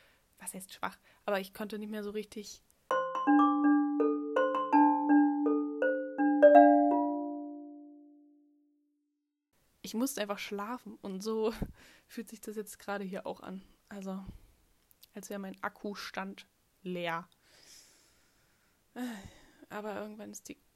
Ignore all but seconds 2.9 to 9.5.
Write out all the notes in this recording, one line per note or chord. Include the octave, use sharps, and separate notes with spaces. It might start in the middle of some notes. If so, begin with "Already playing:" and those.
C5 C6
C6
D4
D6
D4
A4
C5 C6
C6
D4 A5
D4
A4
C5
D4
D5
D4 F5
F4